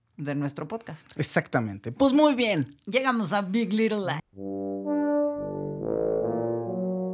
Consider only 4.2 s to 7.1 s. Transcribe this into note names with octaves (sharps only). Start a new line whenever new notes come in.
G2
D4
G1
A1
A#2
F#3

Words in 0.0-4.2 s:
de nuestro podcast. Exactamente. Pues muy bien. Llegamos a Big Little Lies.